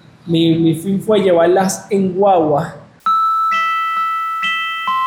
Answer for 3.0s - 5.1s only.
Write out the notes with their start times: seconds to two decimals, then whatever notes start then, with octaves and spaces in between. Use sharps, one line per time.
3.06 E6
3.52 B6 E7 G7
3.97 E6
4.42 B6 E7 G7
4.87 C6